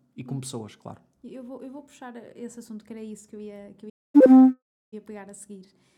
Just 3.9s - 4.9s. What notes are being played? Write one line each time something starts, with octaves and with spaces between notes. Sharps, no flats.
D4
C5
C4